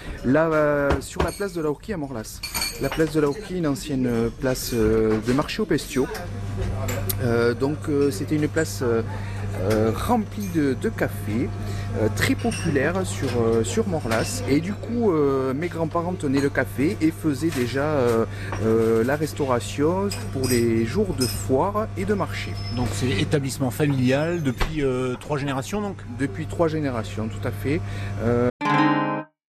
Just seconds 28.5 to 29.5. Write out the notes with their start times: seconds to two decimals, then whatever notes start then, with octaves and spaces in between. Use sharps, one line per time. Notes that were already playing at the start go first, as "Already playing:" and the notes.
28.61 D4
28.65 G#3
28.69 D3
28.74 C4
28.78 D#4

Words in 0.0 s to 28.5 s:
là sur la place de la Hourquie à Morlas. La place de la Hourquie, une ancienne place de marché au Pestio. donc c'était une place remplie de, de café. Euh, très populaire sur, euh, sur Morlas. Et du coup, euh, mes grands-parents tenaient le café et faisaient déjà la restauration pour les jours de foire et de marché. Donc c'est établissement familial depuis trois générations donc? Depuis trois générations, tout à fait.